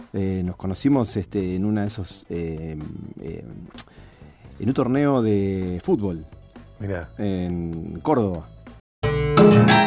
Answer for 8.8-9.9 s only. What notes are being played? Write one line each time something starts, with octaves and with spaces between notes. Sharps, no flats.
B1 D3
D#3 F3 G#3 D5 E6
F2 A#2 C#3
E4 G5 A#5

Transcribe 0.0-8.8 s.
Eh, nos conocimos este, en una de esos. eh, eh, en un torneo de fútbol Mira, en Córdoba.